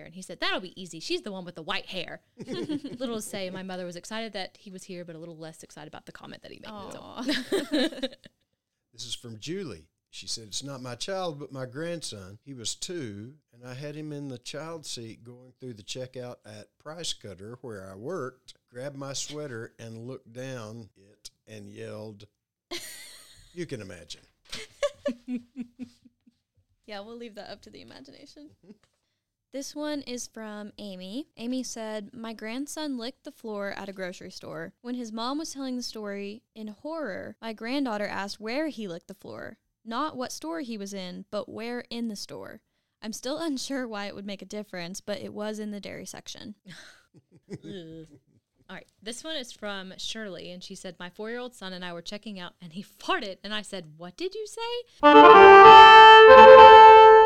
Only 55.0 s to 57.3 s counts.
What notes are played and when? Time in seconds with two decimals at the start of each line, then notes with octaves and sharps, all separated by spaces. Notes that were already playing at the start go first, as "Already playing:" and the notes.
55.04 D4
55.14 A4
55.23 F4
55.28 A4
55.34 G4
55.64 A4
56.29 C5
56.36 A4
56.46 C5
56.57 A4